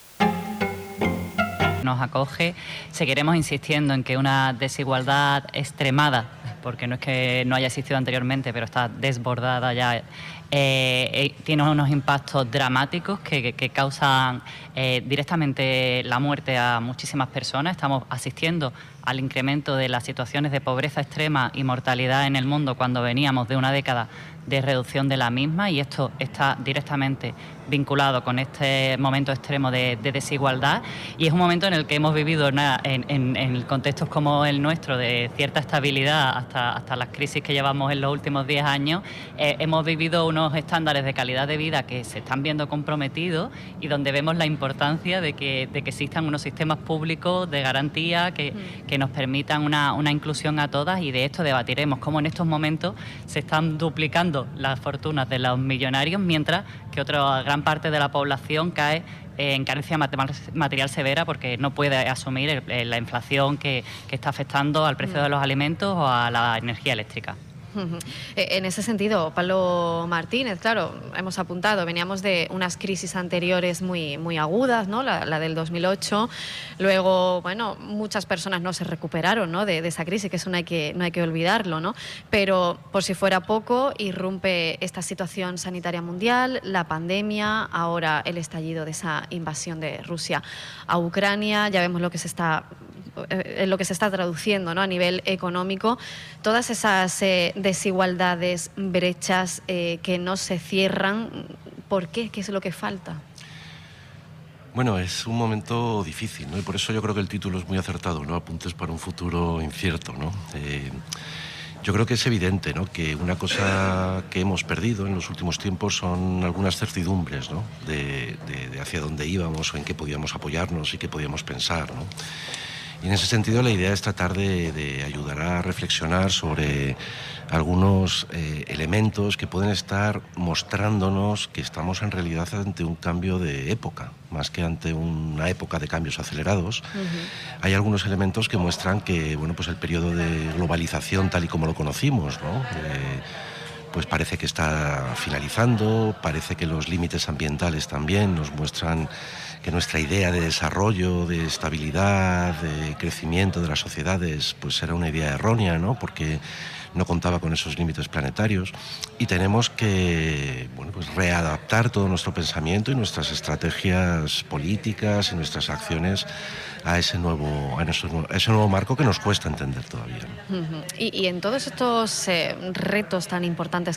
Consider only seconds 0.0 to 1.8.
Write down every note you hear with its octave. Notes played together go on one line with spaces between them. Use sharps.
F3 G4 G#4 C5 D5
G3 B4
A1 F2 C6
E5 F5
D#3 G3 A#3 E4 F4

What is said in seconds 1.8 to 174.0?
nos acoge. Seguiremos insistiendo en que una desigualdad extremada, porque no es que no haya existido anteriormente, pero está desbordada ya, eh, eh, tiene unos impactos dramáticos que, causan eh, directamente la muerte a muchísimas personas. Estamos asistiendo al incremento de las situaciones de pobreza extrema y mortalidad en el mundo cuando veníamos de una década de reducción de la misma y esto está directamente vinculado con este momento extremo de, de desigualdad y es un momento en el que hemos vivido en, contextos como el nuestro de cierta estabilidad hasta, hasta las crisis que llevamos en los últimos 10 años, hemos vivido unos estándares de calidad de vida que se están viendo comprometidos y donde vemos la importancia de que, de que existan unos sistemas públicos de garantía que, que nos permitan una, una inclusión a todas y de esto debatiremos cómo en estos momentos se están duplicando las fortunas de los millonarios mientras que otra gran parte de la población cae en carencia material severa porque no puede asumir el- la inflación que, que está afectando al precio de los alimentos o a la energía eléctrica. Eh, En ese sentido, Pablo Martínez, claro, hemos apuntado, veníamos de unas crisis anteriores muy, muy agudas, ¿no? La, la del 2008. Luego, bueno, muchas personas no se recuperaron ¿no? De, de esa crisis, que eso no hay que, no hay que olvidarlo, ¿no? Pero por si fuera poco, irrumpe esta situación sanitaria mundial, la pandemia, ahora el estallido de esa invasión de Rusia a Ucrania, ya vemos lo que se está en lo que se está traduciendo ¿no? a nivel económico, todas esas eh, desigualdades, brechas eh, que no se cierran, ¿por qué? ¿Qué es lo que falta? Bueno, es un momento difícil, ¿no? Y por eso yo creo que el título es muy acertado, ¿no? Apuntes para un futuro incierto, ¿no? Eh, yo creo que es evidente, ¿no? Que una cosa que hemos perdido en los últimos tiempos son algunas certidumbres, ¿no? De, de- de hacia dónde íbamos o en qué podíamos apoyarnos y qué podíamos pensar, ¿no? Y en ese sentido la idea es tratar de, de ayudar a reflexionar sobre algunos eh, elementos que pueden estar mostrándonos que estamos en realidad ante un cambio de época, más que ante una época de cambios acelerados. Hay algunos elementos que muestran que bueno, pues el periodo de globalización tal y como lo conocimos, ¿no? Eh, pues parece que está finalizando, parece que los límites ambientales también nos muestran que nuestra idea de desarrollo, de estabilidad, de crecimiento de las sociedades, pues era una idea errónea, ¿no? Porque no contaba con esos límites planetarios y tenemos que bueno, pues readaptar todo nuestro pensamiento y nuestras estrategias políticas y nuestras acciones a ese nuevo, a ese nuevo marco que nos cuesta entender todavía. y, en todos estos eh, retos tan importantes